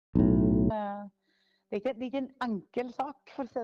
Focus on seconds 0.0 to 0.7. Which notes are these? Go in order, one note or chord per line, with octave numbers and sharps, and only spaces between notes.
B1 A2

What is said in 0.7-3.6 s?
er det er, ikke, det er ikke en enkel sak for å, si